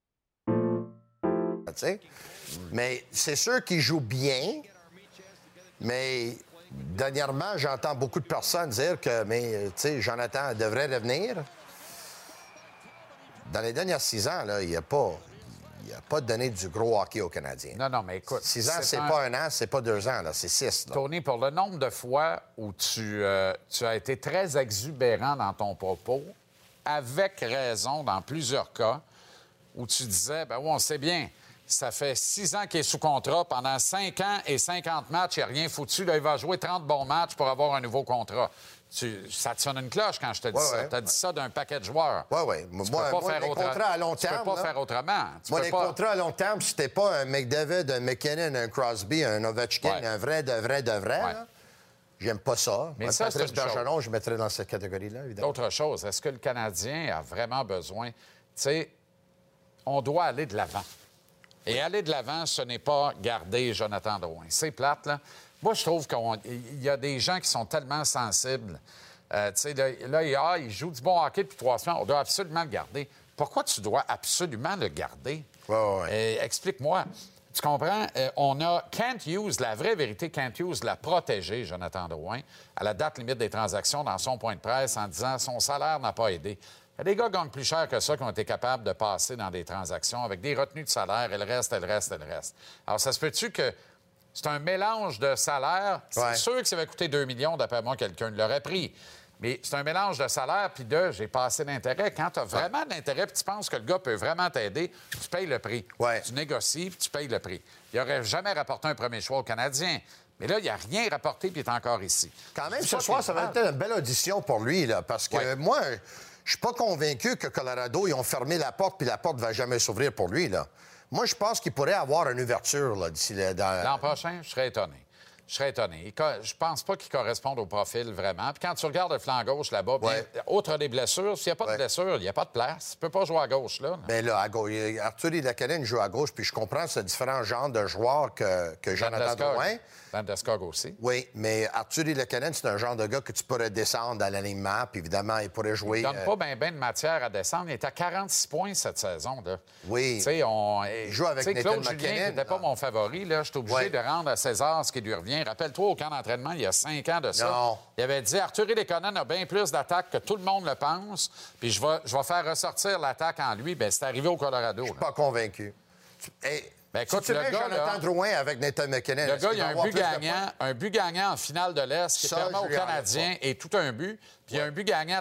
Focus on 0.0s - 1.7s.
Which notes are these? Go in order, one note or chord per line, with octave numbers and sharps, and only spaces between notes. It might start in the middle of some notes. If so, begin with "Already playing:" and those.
A#2 F3 A3
F3 A3 E4 G4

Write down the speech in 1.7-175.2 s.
tu sais. Mais c'est sûr qu'il joue bien, mais dernièrement, j'entends beaucoup de personnes dire que, mais, tu sais, Jonathan devrait revenir. Dans les dernières six ans, là, il n'y a pas il a pas donné du gros hockey aux Canadiens. Non, non, mais écoute. Six ans, c'est pas un an, c'est pas deux ans, là, c'est six. Tony, pour le nombre de fois où tu, euh, tu as été très exubérant dans ton propos, avec raison dans plusieurs cas, où tu disais, ben oui, on sait bien, ça fait six ans qu'il est sous contrat. Pendant cinq ans et 50 matchs, il n'y a rien foutu. Là, il va jouer 30 bons matchs pour avoir un nouveau contrat. Tu, ça te sonne une cloche quand je te dis ça. Tu as dit ça d'un paquet de joueurs. Oui, oui. Moi, peux pas faire les contrats à long terme. Tu peux pas faire autrement. moi, les contrats à long terme, si t'es pas un McDavid, un McKinnon, un Crosby, un Ovechkin, un vrai, de vrai, de vrai, j'aime pas ça. Mais ça, c'est Bergeron, je mettrais dans cette catégorie-là, évidemment. Autre chose, est-ce que le Canadien a vraiment besoin... Tu sais, on doit aller de l'avant. Et aller de l'avant, ce n'est pas garder Jonathan Drouin. C'est plate, là. Moi, je trouve qu'il y a des gens qui sont tellement sensibles. Euh, tu sais, là, ah, il joue du bon hockey depuis trois semaines. On doit absolument le garder. Pourquoi tu dois absolument le garder? Ouais, ouais. Explique-moi. Tu comprends? Euh, on a Kent Hughes, la vraie vérité, Kent Hughes l'a protégé, Jonathan Drouin, à la date limite des transactions dans son point de presse en disant son salaire n'a pas aidé. Il y a des gars qui gagnent plus cher que ça qui ont été capables de passer dans des transactions avec des retenues de salaire et le reste, et le reste, et le reste. Alors, ça se peut-tu que c'est un mélange de salaire. C'est sûr que ça va coûter 2 millions, d'après moi, quelqu'un l'aurait pris. Mais c'est un mélange de salaire puis de j'ai passé d'intérêt. Quand tu as vraiment de l'intérêt puis tu penses que le gars peut vraiment t'aider, tu payes le prix. Tu négocies puis tu payes le prix. Il n'aurait jamais rapporté un premier choix au Canadien. Mais là, il n'a rien rapporté puis il est encore ici. Quand même, ce soir, ça va être une belle audition pour lui, là, parce que moi, je suis pas convaincu que Colorado, ils ont fermé la porte puis la porte ne va jamais s'ouvrir pour lui. Là. Moi, je pense qu'il pourrait avoir une ouverture d'ici là. L'an prochain, je serais étonné. Je serais étonné. Je pense pas qu'il corresponde au profil vraiment. Puis quand tu regardes le flanc gauche là-bas, outre des blessures, s'il n'y a pas de blessure, il n'y a pas de place. Tu peux pas jouer à gauche là. Bien là, à gauche. Arthur Lakanen joue à gauche, puis je comprends ce différent genre de joueur que, que Jonathan Drouin. Landeskog aussi. Oui, mais Arthur Lekanen, c'est un genre de gars que tu pourrais descendre à l'alignement, puis évidemment, il pourrait jouer. Il donne euh, pas bien ben de matière à descendre. Il est à 46 points cette saison. Là. Oui. Tu sais, on. Il joue avec Nathan Claude Julien, n'était pas mon favori. Là. Je suis obligé de rendre à César ce qui lui revient. Rappelle-toi, au camp d'entraînement, il y a cinq ans de ça. Non. Il avait dit Arthur Lekanen a bien plus d'attaques que tout le monde le pense, puis je vais, je vais faire ressortir l'attaque en lui. Bien, c'est arrivé au Colorado. Je suis pas convaincu. Ben, écoute, tu le gars, Jonathan Drouin avec Nathan McKinnon. Le gars, il y a un but, gagnant, un but gagnant en finale de l'Est qui permet aux Canadiens et tout un but, puis il y a un but gagnant